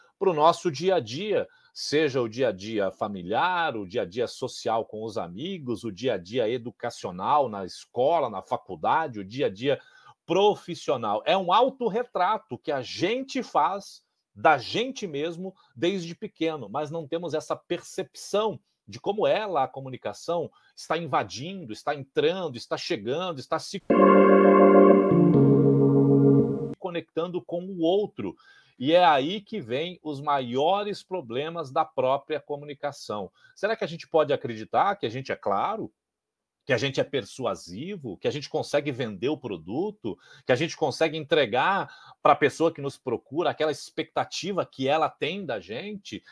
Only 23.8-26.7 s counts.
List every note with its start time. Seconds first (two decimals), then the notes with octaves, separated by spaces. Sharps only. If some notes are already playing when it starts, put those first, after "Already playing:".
23.90 G3 A#3 D4 F4 C5 C#5
25.11 D3 F3
25.34 C#3 G#3 A#3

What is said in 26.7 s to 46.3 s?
conectando com o outro. E é aí que vem os maiores problemas da própria comunicação. Será que a gente pode acreditar que a gente é claro? Que a gente é persuasivo, que a gente consegue vender o produto, que a gente consegue entregar para a pessoa que nos procura aquela expectativa que ela tem da gente?